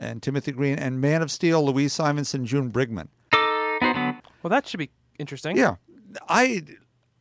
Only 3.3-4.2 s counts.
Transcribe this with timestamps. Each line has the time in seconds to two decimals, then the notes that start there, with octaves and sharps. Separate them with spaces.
3.33 D#4 A4 D6
3.82 B3 D#4 F#4 C5
3.94 D3 F#3 B3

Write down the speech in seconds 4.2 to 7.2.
Well, that should be interesting. Yeah, I.